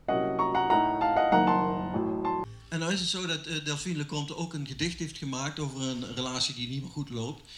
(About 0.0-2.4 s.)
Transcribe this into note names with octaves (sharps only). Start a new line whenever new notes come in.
C2 C3 F#3 A#3 C#4 D#5 F#5
A#5 C#6
F#5 A#5
A2 A3 D#4 F#5 A#5
F5 A5
D#5 F#5
F#1 F#2 D#3 A#3 D#4 F#5 A#5
A5 C6
A1 A2 F#3
A5 C6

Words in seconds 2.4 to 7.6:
En nou is het zo dat uh, Delphine Leconte ook een gedicht heeft gemaakt over een relatie die niet meer goed loopt.